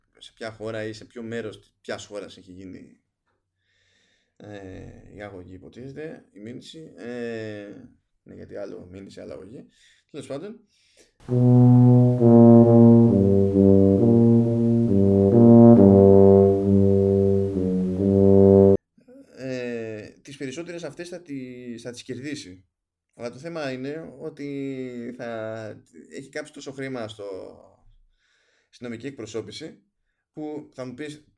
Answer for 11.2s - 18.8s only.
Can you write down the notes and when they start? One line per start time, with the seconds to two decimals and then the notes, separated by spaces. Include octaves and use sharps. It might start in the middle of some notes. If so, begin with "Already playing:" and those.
11.30 B2
12.20 A#2
12.64 A#2
13.09 G2
13.54 G2
13.98 A#2
14.43 A#2
14.88 G2
15.32 A#2
15.77 G2
16.65 G2
17.55 F#2
17.99 G2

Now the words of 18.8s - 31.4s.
ε, τις περισσότερες αυτές θα τις, θα τις κερδίσει. Αλλά το θέμα είναι ότι θα έχει κάψει τόσο χρήμα στο, στην νομική εκπροσώπηση που θα μου πεις